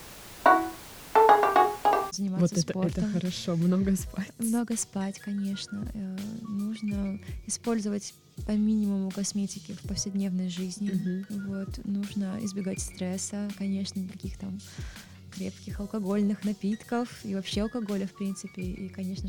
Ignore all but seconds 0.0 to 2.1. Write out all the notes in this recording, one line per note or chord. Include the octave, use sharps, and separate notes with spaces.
E4 F#4
A4
G#4
G4
F#4 G#4
G#4
G4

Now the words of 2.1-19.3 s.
заниматься вот это, спортом. это хорошо, много спать. Много спать, конечно. Э, нужно использовать по минимуму косметики в повседневной жизни. Угу. Вот. Нужно избегать стресса, конечно, никаких там крепких алкогольных напитков и вообще алкоголя, в принципе, и, конечно